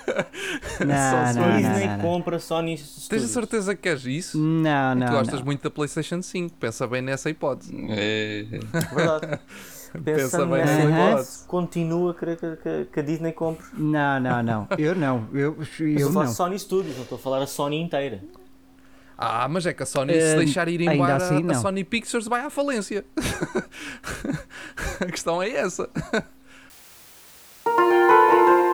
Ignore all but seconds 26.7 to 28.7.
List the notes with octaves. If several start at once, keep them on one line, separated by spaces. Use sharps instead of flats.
A#4
F4
G5
A4 B4
F4 A#4 A5
F4 C5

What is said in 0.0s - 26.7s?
Não, Só se for não, Disney não, não. compra Sony Tens a Studios. certeza que queres isso? Não, não. tu gostas não. muito da PlayStation 5. Pensa bem nessa hipótese. É, Verdade. Pensando bem nessa hipótese, continua a querer que, que- que a Disney compre. Não, não, não. Eu não. Eu, eu falar não. Sony Studios, não estou a falar a Sony inteira. Ah, mas é que a Sony, se Eh, deixar ir embora, assim, a. Sony Pictures vai à falência. a questão é essa.